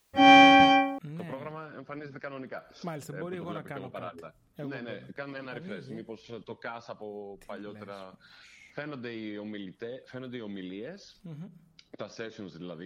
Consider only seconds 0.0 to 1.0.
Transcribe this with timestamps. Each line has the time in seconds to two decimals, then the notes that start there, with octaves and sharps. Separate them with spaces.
0.17 C#4 G5